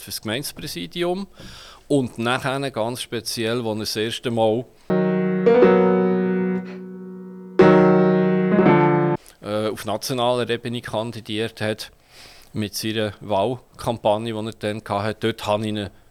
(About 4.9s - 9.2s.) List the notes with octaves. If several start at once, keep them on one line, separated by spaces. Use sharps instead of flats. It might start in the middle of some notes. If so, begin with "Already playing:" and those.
Already playing: D#3 F#3
A#3
B3
F#3 A#3
D#3 F#3
G#3
F#3
D3 F3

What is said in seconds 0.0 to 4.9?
für das Gemeindepräsidium. Und nachher ganz speziell, als er das erste Mal